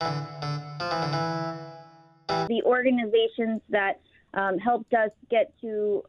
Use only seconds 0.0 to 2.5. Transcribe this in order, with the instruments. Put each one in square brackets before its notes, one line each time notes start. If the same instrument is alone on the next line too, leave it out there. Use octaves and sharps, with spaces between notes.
[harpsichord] E3
D3
D3
F3
E3
D3
E3
E3 G3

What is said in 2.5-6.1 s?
the organizations that um, helped us get to